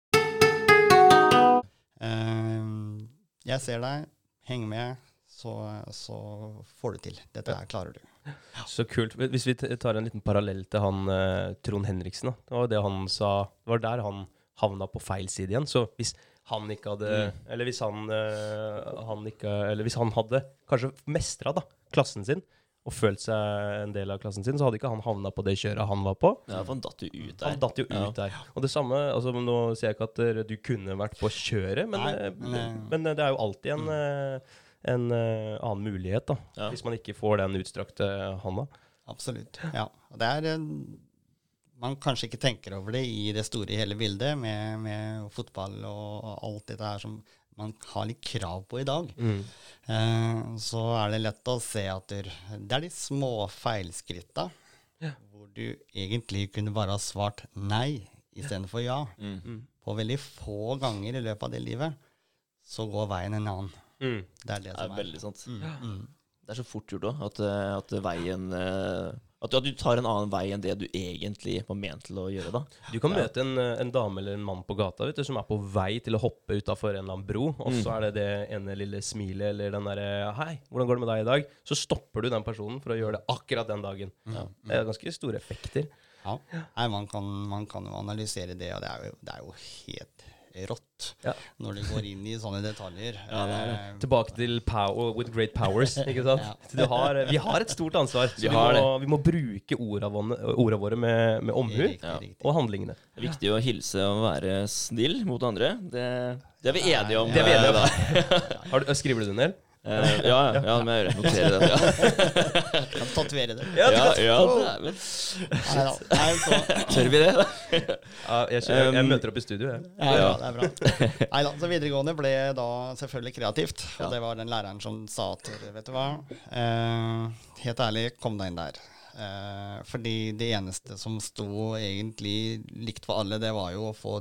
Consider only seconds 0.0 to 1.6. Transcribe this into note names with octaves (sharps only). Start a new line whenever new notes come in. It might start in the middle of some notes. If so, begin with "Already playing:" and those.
A4
A4
G#4
F#4
D#4
B3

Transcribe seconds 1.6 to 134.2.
Eh, jeg ser deg, heng med, så, så får du til. Dette her klarer du. Så kult. Hvis vi tar en liten parallell til han Trond Henriksen, da. Det var det han sa Det var der han havna på feil side igjen. Så hvis han ikke hadde Eller hvis han, han ikke Eller hvis han hadde kanskje mestra klassen sin og følt seg en del av klassen sin, så hadde ikke han havna på det kjøret han var på. ja, for han datt jo ut der. Han datt jo ut Ja. der. Og det samme, altså Nå sier jeg ikke at eh, du kunne vært på kjøret, men, Nei, eh, men, men, eh, det er jo alltid en, mm. en en annen mulighet, da. Ja. Hvis man ikke får den utstrakte handa. Absolutt. Ja. Og det er Man kanskje ikke tenker over det i det store hele bildet med, med fotball og alt dette her som man har litt krav på i dag. Eh, så er det lett å se at det det er de små feilskritta hvor du egentlig kunne bare ha svart nei istedenfor ja. På veldig få ganger i løpet av det livet så går veien en annen. Mm. Det er det Det som er er. veldig sant. Det er så fort gjort òg, at, eh, at veien eh, at du, at du tar en annen vei enn det du egentlig var ment til å gjøre. da. Du kan møte en, en dame eller en mann på gata vet du, som er på vei til å hoppe utafor en eller annen bro, og så er det det ene lille smilet eller den derre 'Hei, hvordan går det med deg i dag?' Så stopper du den personen for å gjøre det akkurat den dagen. Det er ganske store effekter. Ja. Nei, man kan, man kan jo analysere det, og det er jo, det er jo helt rått Ja. når du går inn i sånne detaljer. Eh, Tilbake til power, with great powers. ikke sant? Ja. Du har, vi har et stort ansvar. Vi vi, har må, vi må bruke ordene våre, med, med omhu Riktig, Ja. og handlingene. Det er viktig å hilse og være snill mot andre. Det, det er vi enige om. Det er vi enige om. Har du, skriver du det ned? Eh, ja, ja, må jeg noterer Notere det. Ja, Kan tatovere det. Ja, ja, ja dæven. Nei, da. Nei, så, Tør vi det? Ja, jeg, kjører, jeg Um, møter opp i studio, jeg. ja, ja, det er bra. Nei da, så videregående ble da selvfølgelig kreativt. Og Ja. det var den læreren som sa at vet du hva, uh, helt ærlig, kom deg inn der. Eh, fordi det eneste som sto egentlig likt for alle, det var jo å få